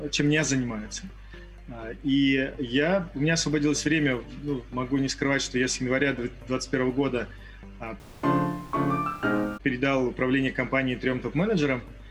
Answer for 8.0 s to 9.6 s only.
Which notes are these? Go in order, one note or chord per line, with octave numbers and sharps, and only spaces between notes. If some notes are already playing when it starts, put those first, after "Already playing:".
C#3 F3 A3 D4 C6
C#3 F3 A3 D4 C#6
D6
E6
B2 G#3 C4 D#4 F6